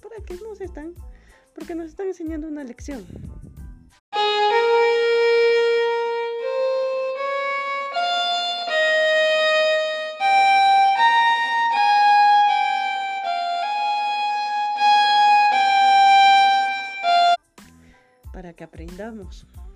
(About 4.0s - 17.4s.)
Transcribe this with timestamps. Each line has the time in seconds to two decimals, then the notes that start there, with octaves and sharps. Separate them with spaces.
4.14 G#4
4.52 A#4
6.41 C5
7.17 C#5
7.94 F5
8.69 D#5
10.21 G5
10.97 A#5
11.73 G#5
12.49 G5
13.25 F5
13.63 G#5
14.77 G#5
15.52 G5
17.04 F5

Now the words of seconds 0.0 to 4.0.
¿Para qué nos están? Porque nos están enseñando una lección.